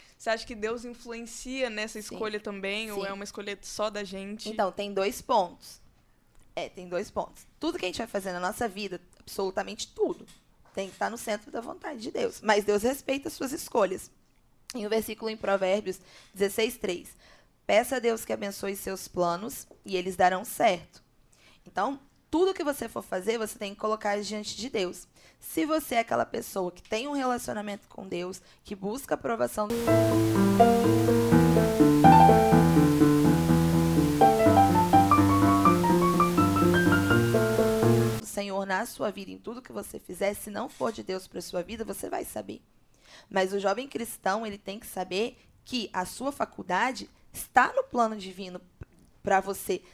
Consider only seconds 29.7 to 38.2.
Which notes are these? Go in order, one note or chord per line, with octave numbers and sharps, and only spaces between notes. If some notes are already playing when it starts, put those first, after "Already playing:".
Already playing: A#3
A2 E5
A2
G3
A#3 F5
A2
A#3
E2
A3
D3
E2 G5
A5
G5
A3
E2
D3
D3
E2
E2
E2
D3
A3 G5
E5
G2
G5
F3
A5
G2 G5
D6
G2
C#6
G2
C#6
F3 D6
A#5
F3
C#6
F3
D6
G2 E6
E6
F3
G6
G2
F6
A#2 F6
A3
A3
A#2